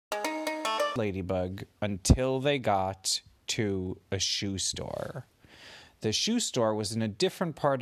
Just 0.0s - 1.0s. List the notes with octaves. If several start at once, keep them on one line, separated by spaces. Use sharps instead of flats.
G#3
D#4
D#4
A3
D5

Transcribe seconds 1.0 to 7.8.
ladybug until they got to a shoe store. The shoe store was in a different part